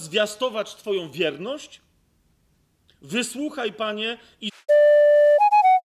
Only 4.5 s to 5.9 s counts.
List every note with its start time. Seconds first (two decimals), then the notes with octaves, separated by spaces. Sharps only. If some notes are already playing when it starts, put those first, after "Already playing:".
4.69 D5
5.40 G#5
5.51 G#5
5.63 F#5